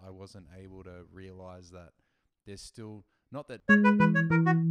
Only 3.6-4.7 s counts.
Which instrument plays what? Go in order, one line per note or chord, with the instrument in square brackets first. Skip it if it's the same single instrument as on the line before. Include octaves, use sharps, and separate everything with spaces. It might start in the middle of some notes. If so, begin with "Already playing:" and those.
[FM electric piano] G#3 [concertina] C#5
[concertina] B4
[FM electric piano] E3 [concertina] B4
[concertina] C#5
[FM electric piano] E3 [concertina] A#4
[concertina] F#4